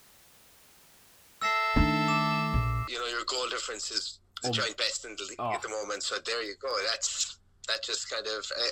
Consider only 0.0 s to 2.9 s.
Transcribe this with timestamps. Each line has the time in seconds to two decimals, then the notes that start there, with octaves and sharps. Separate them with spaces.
1.42 A4 E5 E6 A#6 C7
1.76 D#3 A3 D4 D#4
2.08 D6 E7
2.54 A#1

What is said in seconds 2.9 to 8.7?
You know, your goal difference is the um, joint best in the league oh. at the moment. So there you go. That's that just kind of